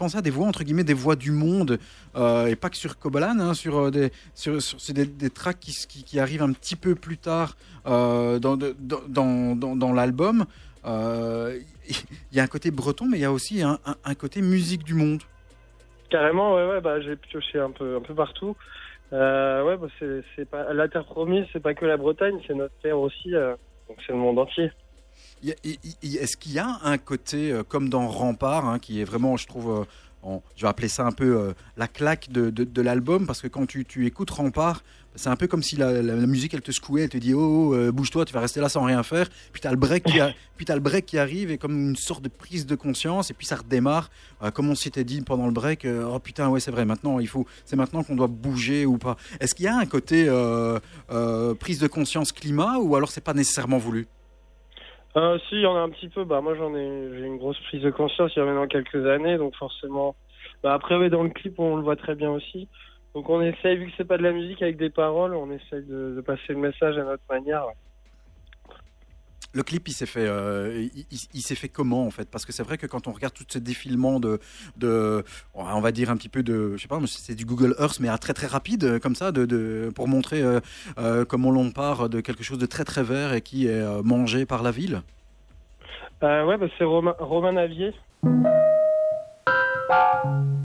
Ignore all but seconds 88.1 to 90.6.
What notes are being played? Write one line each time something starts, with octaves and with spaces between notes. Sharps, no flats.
D#3 B3
D#5 E5
C5 B5 E6 F6 G6
C5 F#5 G#5 A5 D6 F6
C#3